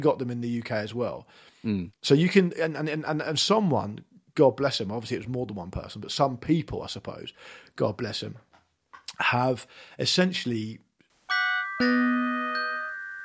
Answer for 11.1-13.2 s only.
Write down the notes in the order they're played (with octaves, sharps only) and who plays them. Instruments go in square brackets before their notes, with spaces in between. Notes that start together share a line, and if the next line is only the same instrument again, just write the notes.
[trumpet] F#5 [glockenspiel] D6 G6 B6
[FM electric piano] B3 [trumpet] D#5 [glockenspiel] F#6 A6 A#6
[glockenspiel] G6